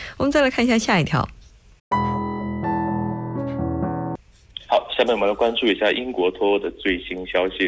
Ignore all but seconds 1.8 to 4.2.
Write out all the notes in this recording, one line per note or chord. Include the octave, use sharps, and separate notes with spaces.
E1 B5
E1
E1
E2 A5
E1
E1
C#4
E2
E2